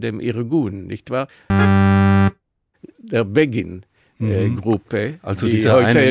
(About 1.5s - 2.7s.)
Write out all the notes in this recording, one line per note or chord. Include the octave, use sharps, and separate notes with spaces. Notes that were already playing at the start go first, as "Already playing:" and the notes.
Already playing: G2 G3
F4 G#4